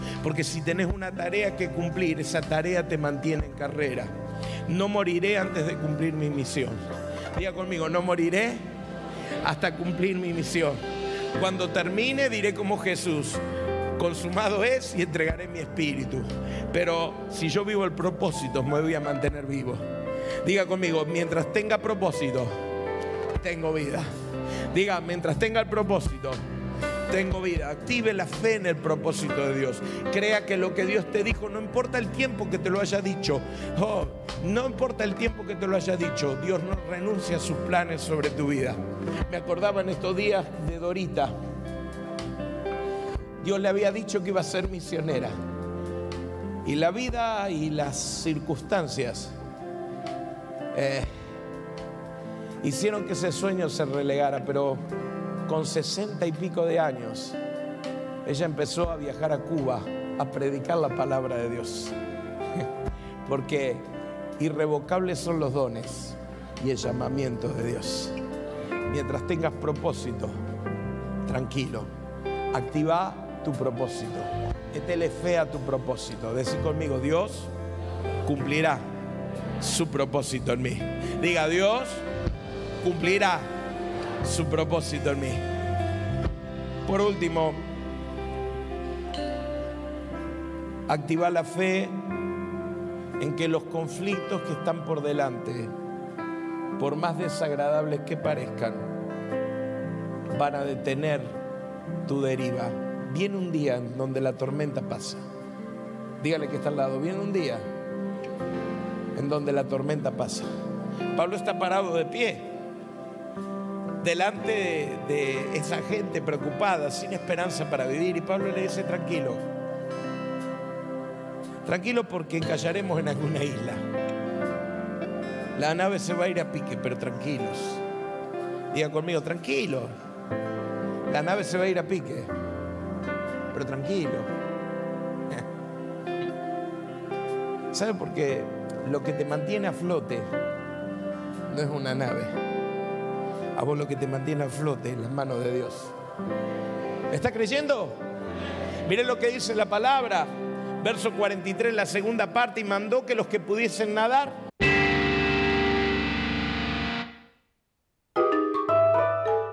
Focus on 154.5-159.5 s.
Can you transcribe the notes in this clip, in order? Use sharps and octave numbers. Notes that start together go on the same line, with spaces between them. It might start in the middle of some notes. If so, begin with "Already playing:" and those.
C#2 F#2 D3 A#3 C4 G4 B6 E7
F4 G4 G#4 B4 D#5
D#4 A6
C#6 D6
G#2 E5
B4 D5
A4 G#5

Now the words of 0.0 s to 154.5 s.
Porque si tenés una tarea que cumplir, esa tarea te mantiene en carrera. No moriré antes de cumplir mi misión. Diga conmigo, no moriré hasta cumplir mi misión. Cuando termine diré como Jesús, consumado es y entregaré mi espíritu. Pero si yo vivo el propósito, me voy a mantener vivo. Diga conmigo, mientras tenga propósito, tengo vida. Diga, mientras tenga el propósito, tengo vida. Active la fe en el propósito de Dios. Crea que lo que Dios te dijo, no importa el tiempo que te lo haya dicho. Oh, no importa el tiempo que te lo haya dicho. Dios no renuncia a sus planes sobre tu vida. Me acordaba en estos días de Dorita. Dios le había dicho que iba a ser misionera. Y la vida y las circunstancias eh, hicieron que ese sueño se relegara, pero con sesenta y pico de años, ella empezó a viajar a Cuba a predicar la palabra de Dios. Porque irrevocables son los dones y el llamamiento de Dios. Mientras tengas propósito, tranquilo, activa tu propósito. Métele fe a tu propósito. Decir conmigo, Dios cumplirá su propósito en mí. Diga, Dios cumplirá su propósito en mí. Por último, activar la fe en que los conflictos que están por delante, por más desagradables que parezcan, van a detener tu deriva. Viene un día en donde la tormenta pasa. Dígale que está al lado. Viene un día en donde la tormenta pasa. Pablo está parado de pie delante de, esa gente preocupada, sin esperanza para vivir. Y Pablo le dice, tranquilo, tranquilo porque encallaremos en alguna isla. La nave se va a ir a pique, pero tranquilos. Diga conmigo, tranquilo. La nave se va a ir a pique, pero tranquilo. ¿Sabe por qué? Lo que te mantiene a flote no es una nave a vos lo que te mantiene a flote en las manos de Dios. ¿Me está creyendo? Miren lo que dice la palabra, verso 43, la segunda parte, y mandó que los que pudiesen nadar